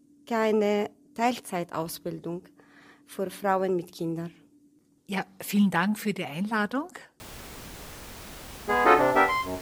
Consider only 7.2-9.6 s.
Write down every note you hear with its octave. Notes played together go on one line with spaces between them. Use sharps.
G#3 B3 G#4
C#4 D#4 F4 F#4 A4 D#5
C3 D4
B3 D4 G4 A#4 E5
C6
F#2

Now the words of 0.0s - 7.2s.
keine Teilzeitausbildung für Frauen mit Kindern? Ja, vielen Dank für die Einladung.